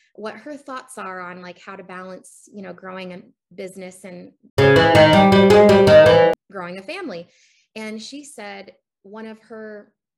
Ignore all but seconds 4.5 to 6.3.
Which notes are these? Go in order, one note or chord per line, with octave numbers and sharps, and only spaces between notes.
C#3
E3
D#3
G3
G3
G#3
G3
D#3
E3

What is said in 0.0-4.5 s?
what her thoughts are on like how to balance, you know, growing a business and